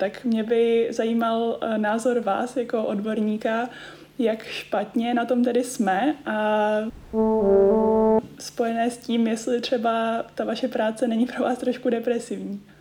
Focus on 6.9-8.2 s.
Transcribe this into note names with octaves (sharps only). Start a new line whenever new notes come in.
A3
G3
A3